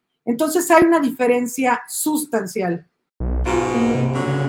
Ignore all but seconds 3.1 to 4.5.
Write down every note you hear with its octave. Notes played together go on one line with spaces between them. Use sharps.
B1
G#2 B2 F4
A#3
C3
A#2 D3 F#3
C#3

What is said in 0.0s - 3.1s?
Entonces hay una diferencia sustancial